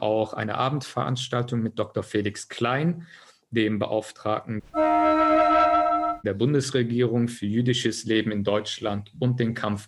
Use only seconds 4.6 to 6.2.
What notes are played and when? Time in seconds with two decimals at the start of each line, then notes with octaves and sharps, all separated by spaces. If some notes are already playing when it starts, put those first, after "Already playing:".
4.74 D#4 F5 E6